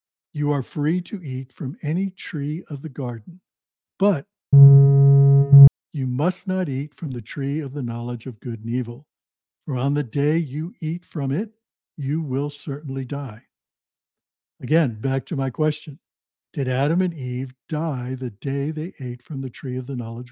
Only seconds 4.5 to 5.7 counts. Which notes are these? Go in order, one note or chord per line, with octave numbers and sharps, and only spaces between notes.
C#3
C#3